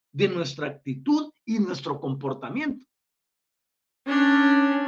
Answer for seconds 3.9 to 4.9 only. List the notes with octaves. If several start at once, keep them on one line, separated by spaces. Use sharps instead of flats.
C#4 D4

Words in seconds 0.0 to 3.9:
de nuestra actitud y nuestro comportamiento.